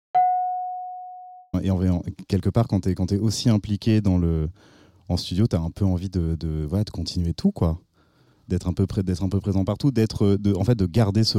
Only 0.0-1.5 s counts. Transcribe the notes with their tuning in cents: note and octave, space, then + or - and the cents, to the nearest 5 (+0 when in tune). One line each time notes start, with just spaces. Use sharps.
F#5 -20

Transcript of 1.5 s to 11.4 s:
Et en, quelque part, quand t'es quand es aussi impliqué dans le en studio, t'as un peu envie de de, voilà, de continuer tout, quoi. D'être un peu d'être un peu présent partout, d'être, de, en fait, de garder ce